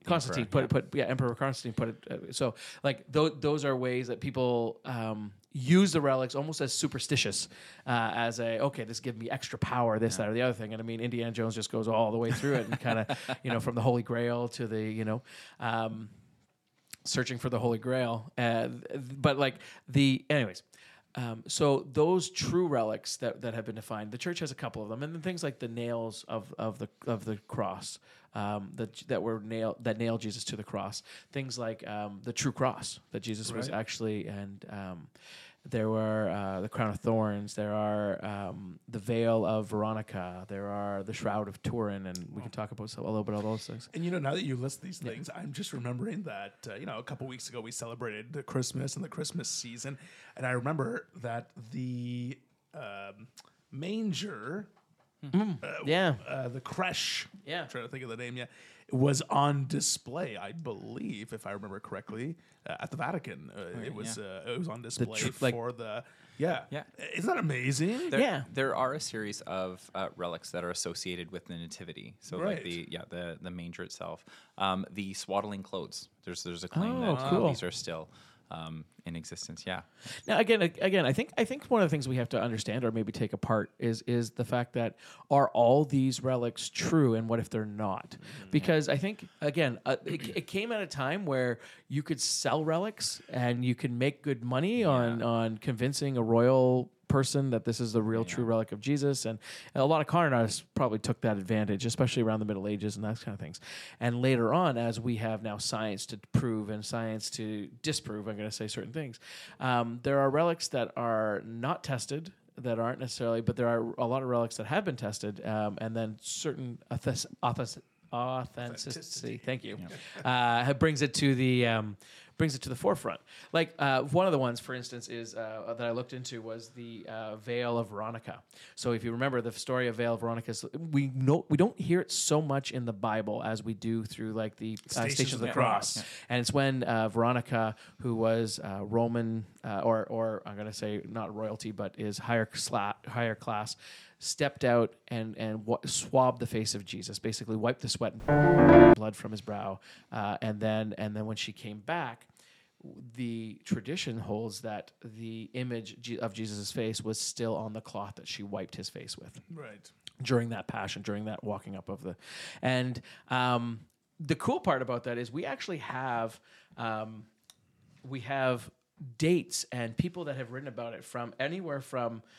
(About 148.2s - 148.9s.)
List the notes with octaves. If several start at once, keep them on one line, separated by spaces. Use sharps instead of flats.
D3
F3
E2 D4
E4
D4 F4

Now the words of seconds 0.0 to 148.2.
Constantine emperor, put put yeah Emperor Constantine put it uh, so like th- those are ways that people um, use the relics almost as superstitious uh, as a okay this gives me extra power this that or the other thing and I mean Indiana Jones just goes all the way through it and kind of you know from the Holy Grail to the you know. Um, searching for the Holy Grail, uh, but like the, anyways, um, so those true relics that, that have been defined, the church has a couple of them, and then things like the nails of, of the of the cross um, that that were nail that nailed Jesus to the cross. Things like um, the true cross that Jesus was actually, and um, there were uh, the crown of thorns. There are um, the veil of Veronica. There are the shroud of Turin, and we can talk about some, a little bit of those things. And you know, now that you list these things, I'm just remembering that uh, you know a couple weeks ago we celebrated the Christmas and the Christmas season, and I remember that the um, manger, Yeah, uh, the creche, Yeah. I'm trying to think of the name, yeah, was on display, I believe, if I remember correctly, uh, at the Vatican. Uh, it was uh, it was on display tr- like- for the yeah Yeah. Isn't that amazing? There, Yeah. there are a series of uh, relics that are associated with the nativity. So Right. like the yeah the the manger itself, um, the swaddling clothes. There's there's a claim Oh, that uh, cool. these are still um, in existence. Yeah, Now again, again, I think I think one of the things we have to understand or maybe take apart is is the fact that are all these relics true, and what if they're not? Because I think again, uh, it, it came at a time where you could sell relics and you can make good money on on convincing a royal person that this is the real true relic of Jesus. And a lot of con artists probably took that advantage especially around the middle ages and that kind of things. And later on as we have now science to prove and science to disprove i'm going to say certain things um, there are relics that are not tested that aren't necessarily but there are a lot of relics that have been tested um, and then certain authis- authenticity. thank you. Uh, brings it to the um, brings it to the forefront. Like uh, one of the ones for instance is uh, that i looked into was the uh, veil of veronica. So if you remember the story of veil of veronica we know we don't hear it so much in the bible as we do through like the uh, stations, of the cross, and it's when uh, veronica who was uh, roman uh, or or i'm going to say not royalty but is higher sla- higher class stepped out and and wa- swabbed the face of Jesus, basically wiped the sweat and